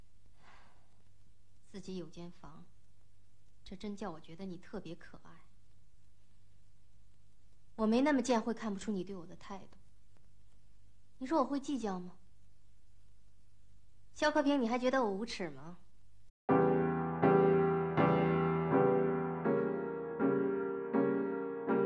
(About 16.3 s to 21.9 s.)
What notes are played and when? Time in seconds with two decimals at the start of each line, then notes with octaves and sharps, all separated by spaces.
16.49 E2 C#3 G3 B3 G4
17.23 E2 C#3 G3 B3 G4
17.97 E2 C#3 G3 B3 G4
18.71 E2 C#3 G3 B3 G4
19.45 C#3 G3 A#3 C#4
20.20 C#3 G3 A#3 C#4
20.93 C#3 G3 A#3 C#4
21.67 C#3 G3 A#3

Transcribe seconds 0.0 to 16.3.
自己有间房，这真叫我觉得你特别可爱。我没那么贱，会看不出你对我的态度。你说我会计较吗？肖克平，你还觉得我无耻吗？